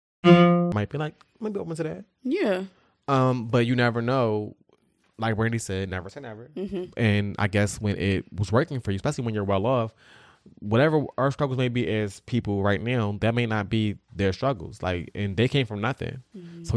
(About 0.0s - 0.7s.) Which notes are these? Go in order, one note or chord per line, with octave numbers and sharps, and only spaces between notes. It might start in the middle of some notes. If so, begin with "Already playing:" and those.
F3